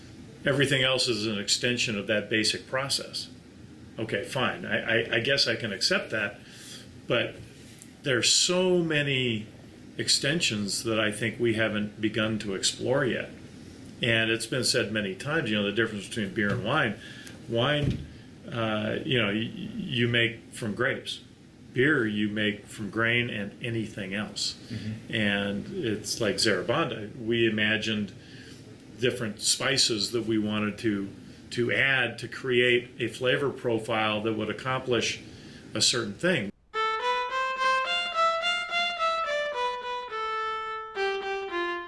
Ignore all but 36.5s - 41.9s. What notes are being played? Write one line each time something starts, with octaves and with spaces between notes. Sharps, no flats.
A4
B4
C5
C5
F5
E5
F5
F5
E5
D5
B4
B4
A4
G4
G4
F4